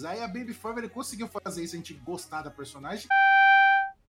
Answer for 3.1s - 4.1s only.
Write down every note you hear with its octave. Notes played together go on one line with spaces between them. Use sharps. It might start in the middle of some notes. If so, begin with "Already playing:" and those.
Already playing: G5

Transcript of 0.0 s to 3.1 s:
Aí a Baby ele conseguiu fazer isso, a gente gostar da personagem.